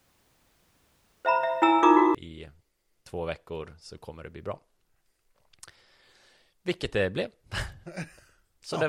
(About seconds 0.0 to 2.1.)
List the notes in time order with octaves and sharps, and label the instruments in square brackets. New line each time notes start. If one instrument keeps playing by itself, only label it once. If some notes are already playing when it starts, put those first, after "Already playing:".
[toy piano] C5 E5 A#5 B5
E5
E4 G#5 A#5 E6
D#4 F4 A#4 A#5 D6 D#6
F#4 A#4